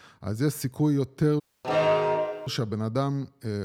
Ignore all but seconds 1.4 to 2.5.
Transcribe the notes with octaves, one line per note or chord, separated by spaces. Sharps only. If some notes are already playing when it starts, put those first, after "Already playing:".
G#2 B2 D#3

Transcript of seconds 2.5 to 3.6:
שהבן אדם, אה,